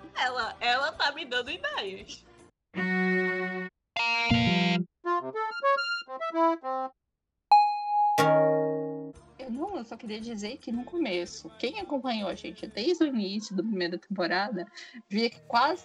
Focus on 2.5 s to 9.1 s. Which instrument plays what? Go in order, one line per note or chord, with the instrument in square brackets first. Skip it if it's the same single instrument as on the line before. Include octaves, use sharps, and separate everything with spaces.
[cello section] F#3 F#4
[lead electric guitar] F5 A#5
[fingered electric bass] F1 A#2 A#3 [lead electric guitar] B4 F5
[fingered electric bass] F3 G3
[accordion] F4
C3
A4
F6
C#5
F6
C4
E5
E4
C4
[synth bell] G#5
[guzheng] D#3 C#4 A#4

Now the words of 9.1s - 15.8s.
Eu não, eu só queria dizer que no começo, quem acompanhou a gente desde o início da primeira temporada, via que quase